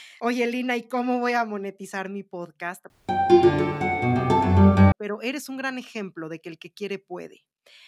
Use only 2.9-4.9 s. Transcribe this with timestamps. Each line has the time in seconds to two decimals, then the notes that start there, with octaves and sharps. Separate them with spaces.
3.09 G5
3.30 F4
3.43 D3
3.58 A4
3.81 F#5
4.02 B2
4.16 C3
4.30 A4
4.42 F#2
4.57 G3
4.77 G2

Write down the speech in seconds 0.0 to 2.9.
Oye, Lina, ¿y cómo voy a monetizar mi podcast?